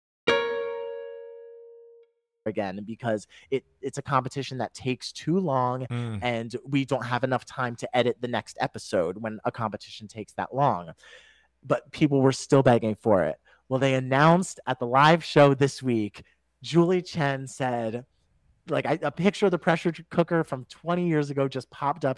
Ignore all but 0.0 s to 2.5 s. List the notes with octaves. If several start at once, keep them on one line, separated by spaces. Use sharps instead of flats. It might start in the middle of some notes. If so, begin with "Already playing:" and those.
A#4 C#5